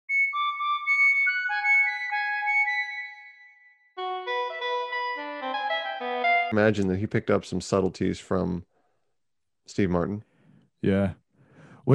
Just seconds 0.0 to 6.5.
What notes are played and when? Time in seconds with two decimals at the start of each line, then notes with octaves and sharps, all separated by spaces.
0.09 C#7
0.32 D6
0.59 D6
0.86 C#7
1.26 F#6
1.48 G#5
1.63 C#7
1.86 B6
2.11 G#5
2.46 C#7
2.66 B6
3.98 F#4
4.27 B4
4.50 E5
4.61 B4
4.92 B5
5.17 D4
5.41 C4
5.54 G#5
5.70 E5
5.85 G5
6.01 B3
6.24 F5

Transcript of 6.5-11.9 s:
imagine that he picked up some subtleties from Steve Martin. yeah. What